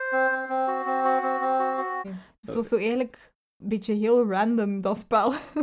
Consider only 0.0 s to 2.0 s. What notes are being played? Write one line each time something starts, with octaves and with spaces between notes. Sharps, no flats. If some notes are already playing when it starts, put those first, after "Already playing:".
Already playing: C5
C4
C4
C4
F#4
C4
F#4
C4
C4
F#4
F#4